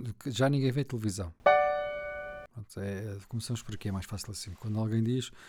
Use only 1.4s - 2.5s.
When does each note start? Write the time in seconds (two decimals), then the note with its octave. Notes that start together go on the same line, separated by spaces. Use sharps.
1.46 D5 F#5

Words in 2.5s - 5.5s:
Pronto, é, começamos por aqui, é mais fácil assim. Quando alguém diz